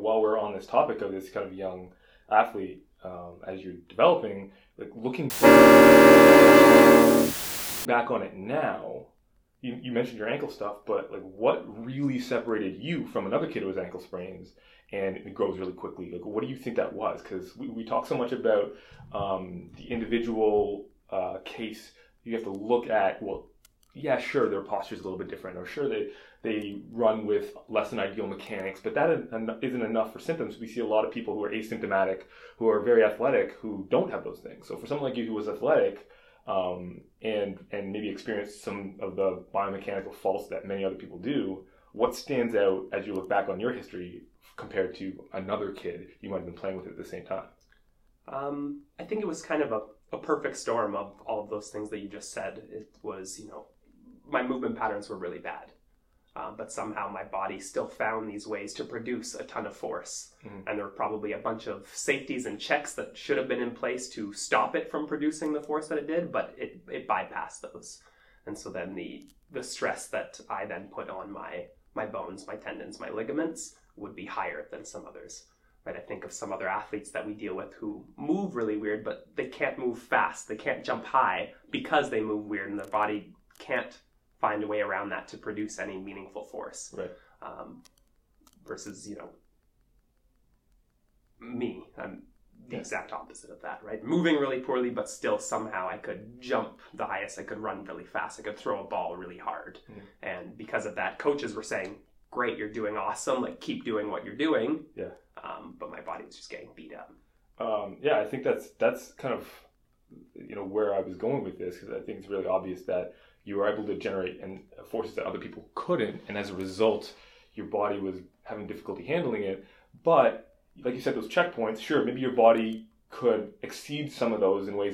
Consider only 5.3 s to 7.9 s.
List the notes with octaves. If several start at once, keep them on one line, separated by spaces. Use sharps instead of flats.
D#2 A#2 C#4 D4